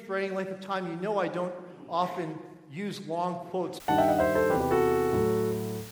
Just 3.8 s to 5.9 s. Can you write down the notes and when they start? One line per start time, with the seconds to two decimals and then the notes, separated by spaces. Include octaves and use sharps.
3.88 G2 D#3 G3 F#5 A5
3.98 E5 G5
4.08 D#5 F#5
4.19 C5 E5
4.35 A4 C5
4.50 E2 C3 E3 G4 B4
4.60 G4 B4
4.71 F#4 A4
5.13 A2 F#3 A3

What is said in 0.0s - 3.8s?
for any length of time, you know I don't often use long quotes,